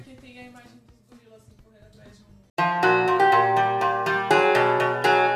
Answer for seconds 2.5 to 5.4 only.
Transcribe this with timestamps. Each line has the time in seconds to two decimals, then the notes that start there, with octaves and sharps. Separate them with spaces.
2.58 F3
2.83 A#2 F#4
3.08 A#2
3.20 G4
3.32 A#2
3.57 G3
3.81 A#2
4.06 G3
4.31 F#3 G#4
4.55 B2
4.80 B2
5.04 F#3 G#4